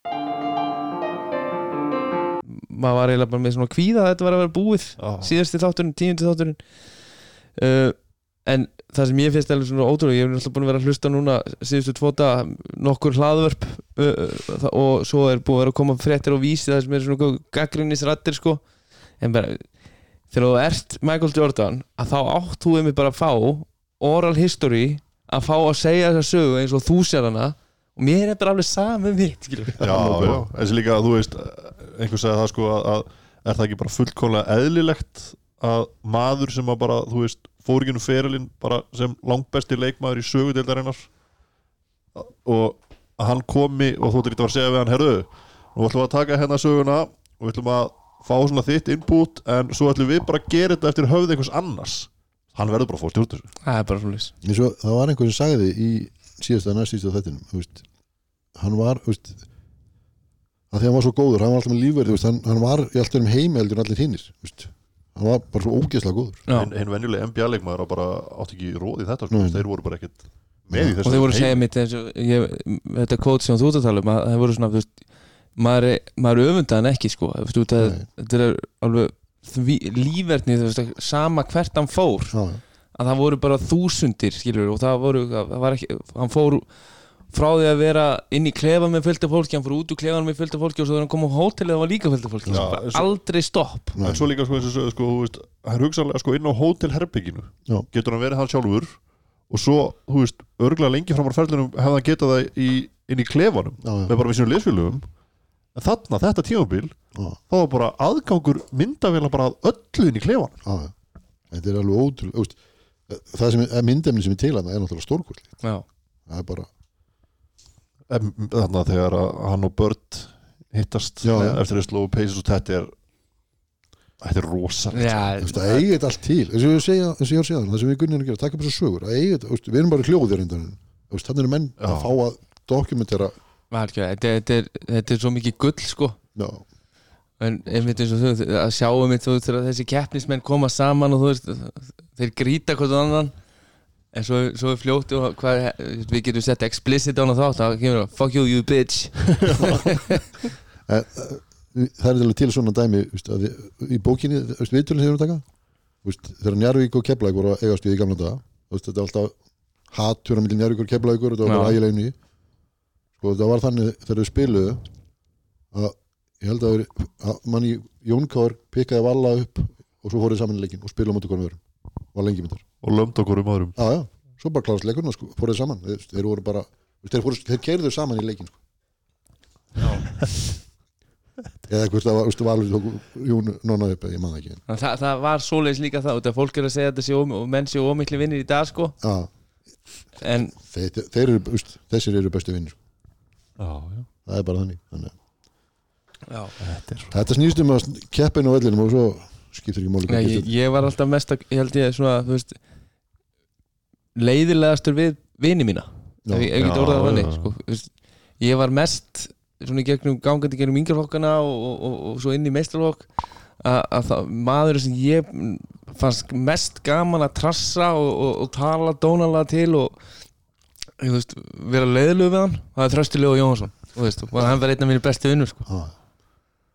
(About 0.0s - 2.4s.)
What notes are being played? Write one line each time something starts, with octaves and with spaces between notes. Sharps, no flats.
F5
D3 G5
F5
D3
F5
D3
G5
D3
F3
D#5
F3
C4 D5
F3
D3
C4
F3